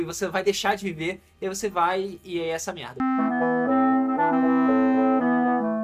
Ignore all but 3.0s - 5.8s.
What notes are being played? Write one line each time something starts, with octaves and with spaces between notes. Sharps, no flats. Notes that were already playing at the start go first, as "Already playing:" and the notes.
Already playing: C4
E3 A3
B3
E3
A2 C4
A2
C4
E3 D4
C4
E3
A2
A2
E3 B3
E3
A3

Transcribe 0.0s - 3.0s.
E você vai deixar de viver, e aí você vai e é essa merda.